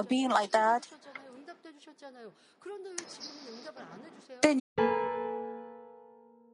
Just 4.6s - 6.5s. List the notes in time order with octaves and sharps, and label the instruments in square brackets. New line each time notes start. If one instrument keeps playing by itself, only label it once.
[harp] A#3 A4 B4 G#5